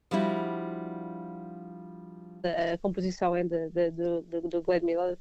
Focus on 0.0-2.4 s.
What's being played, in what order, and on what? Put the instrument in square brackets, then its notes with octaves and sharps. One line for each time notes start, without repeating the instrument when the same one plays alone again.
[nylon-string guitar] F3 G3 D4 E4 F#4